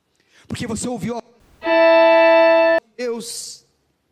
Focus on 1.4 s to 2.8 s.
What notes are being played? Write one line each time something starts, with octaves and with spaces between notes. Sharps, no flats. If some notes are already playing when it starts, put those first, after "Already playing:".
E4 A5